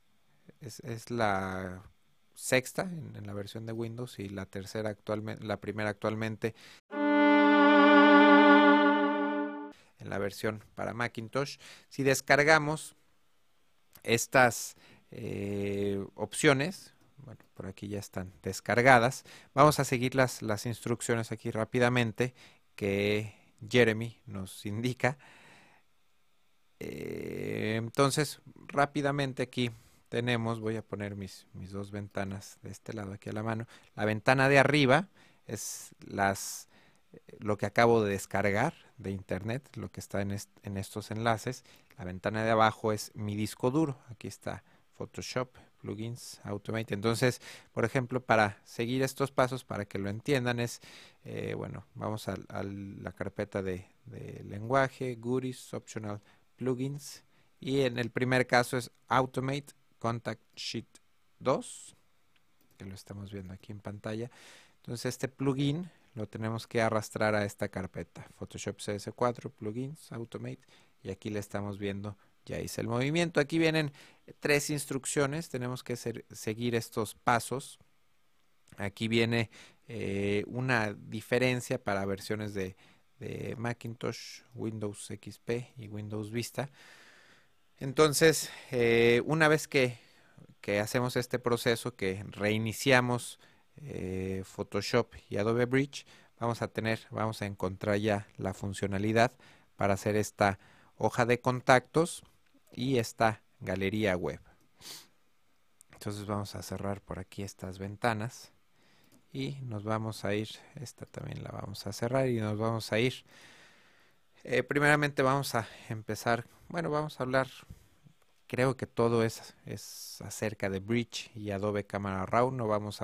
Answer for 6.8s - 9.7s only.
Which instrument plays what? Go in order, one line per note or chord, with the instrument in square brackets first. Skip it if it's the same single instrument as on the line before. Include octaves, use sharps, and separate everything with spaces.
[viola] G#3 D4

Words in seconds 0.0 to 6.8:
es, la sexta en, la versión de Windows y la tercera actualmente, la primera actualmente